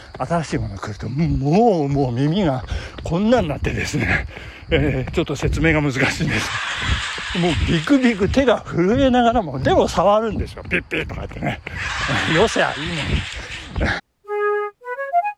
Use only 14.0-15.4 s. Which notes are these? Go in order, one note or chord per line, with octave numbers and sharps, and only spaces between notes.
G#4
B4
C#5
F5
G#5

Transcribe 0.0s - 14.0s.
新しいものが来ると、もう、もう耳がこんなになってですね、えー、ちょっと説明が難しいんです。もうビクビク手が震えながらも、でも触るんですよ。ピッピッとかってね。よせゃいいの